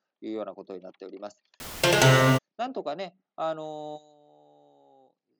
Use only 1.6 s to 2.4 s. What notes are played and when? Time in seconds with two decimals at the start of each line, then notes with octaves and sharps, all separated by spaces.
1.84 F3
1.93 G#3
2.02 C3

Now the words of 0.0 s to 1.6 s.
いうようなことになっております。